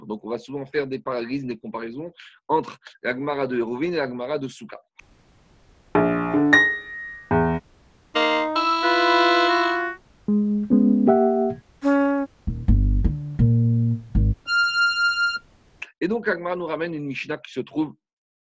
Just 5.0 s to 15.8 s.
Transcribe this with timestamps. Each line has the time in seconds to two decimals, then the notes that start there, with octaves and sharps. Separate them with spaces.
5.95 A#1
6.34 D3
6.53 A#6
7.31 E2
8.15 A#3 D#4 C6
8.56 E4 E6
8.83 F4 B4
9.49 F#4
10.28 G#3
10.70 G#3 B3 C#4
11.07 A#3 G4 E5 F#5
11.83 C#4
12.47 D#1
12.68 G1
13.04 D3
13.39 A#2
14.15 G#1
14.47 F6